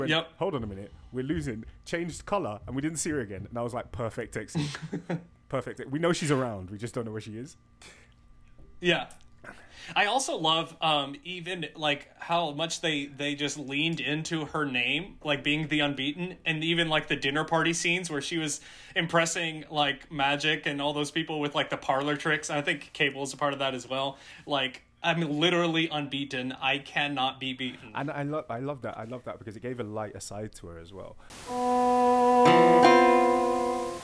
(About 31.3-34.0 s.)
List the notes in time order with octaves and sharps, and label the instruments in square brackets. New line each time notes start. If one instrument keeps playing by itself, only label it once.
[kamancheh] B3
[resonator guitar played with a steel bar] E3 F3
C4 F4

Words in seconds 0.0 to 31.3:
went, Yep. "Hold on a minute, we're losing." Changed color, and we didn't see her again. And I was like, "Perfect exit, perfect." We know she's around. We just don't know where she is. Yeah. I also love um, even like how much they they just leaned into her name, like being the unbeaten, and even like the dinner party scenes where she was impressing like Magik and all those people with like the parlor tricks. I think Cable is a part of that as well. Like I'm literally unbeaten. I cannot be beaten. And I love, I love that. I love that because it gave a lighter side to her as well.